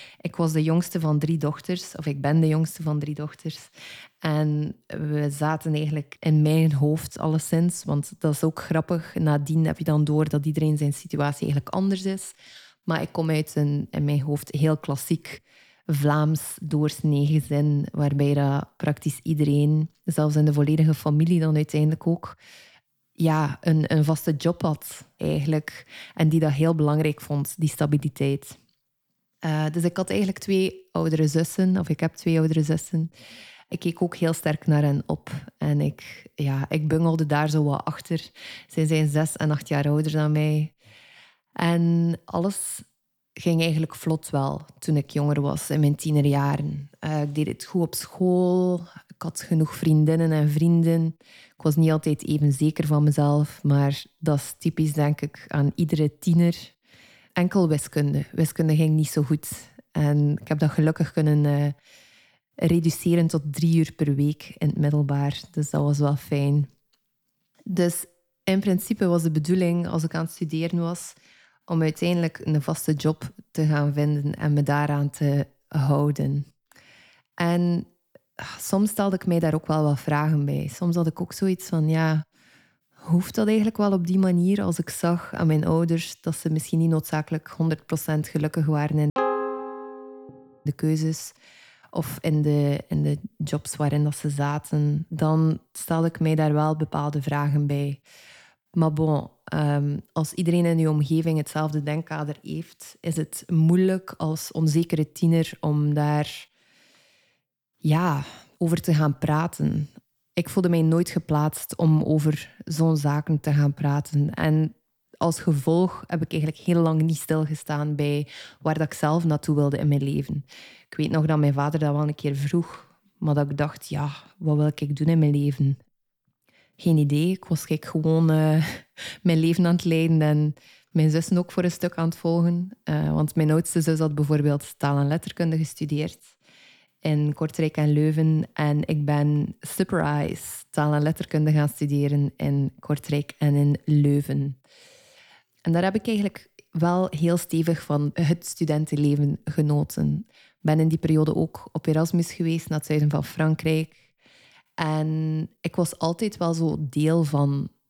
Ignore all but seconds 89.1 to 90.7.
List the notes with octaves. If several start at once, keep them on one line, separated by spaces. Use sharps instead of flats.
C4 G#4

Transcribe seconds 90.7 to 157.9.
de keuzes of in de, in de jobs waarin dat ze zaten, dan stelde ik mij daar wel bepaalde vragen bij. Maar bon, ehm, als iedereen in je omgeving hetzelfde denkkader heeft, is het moeilijk als onzekere tiener om daar ja, over te gaan praten. Ik voelde mij nooit geplaatst om over zo'n zaken te gaan praten. En als gevolg heb ik eigenlijk heel lang niet stilgestaan bij waar dat ik zelf naartoe wilde in mijn leven. Ik weet nog dat mijn vader dat wel een keer vroeg, maar dat ik dacht, ja, wat wil ik doen in mijn leven? geen idee. Ik was gewoon uh, mijn leven aan het leiden en mijn zussen ook voor een stuk aan het volgen. Uh, want mijn oudste zus had bijvoorbeeld taal en letterkunde gestudeerd in Kortrijk en Leuven. En ik ben surprise taal en letterkunde gaan studeren in Kortrijk en in Leuven. En daar heb ik eigenlijk wel heel stevig van het studentenleven genoten. Ben in die periode ook op Erasmus geweest naar het zuiden van Frankrijk. En ik was altijd wel zo deel van